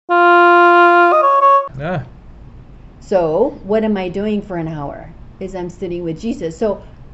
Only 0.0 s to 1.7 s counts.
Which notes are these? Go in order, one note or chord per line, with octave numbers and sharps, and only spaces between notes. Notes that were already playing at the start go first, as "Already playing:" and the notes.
F4
D#5
C#5
C#5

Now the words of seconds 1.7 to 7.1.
Ah, So, what am I doing for an hour? Is I'm sitting with Jesus. So,